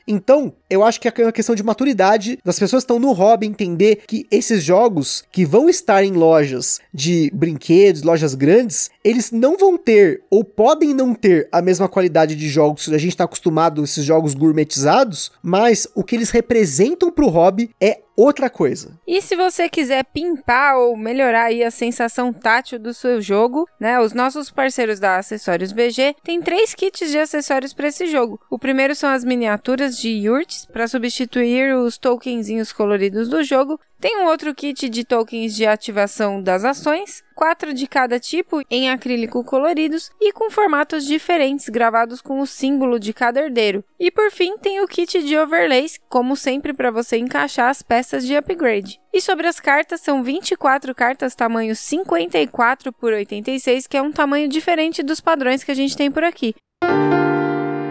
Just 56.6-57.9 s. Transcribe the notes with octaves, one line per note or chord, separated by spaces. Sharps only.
F4
D3 A#3 D4 G4
F4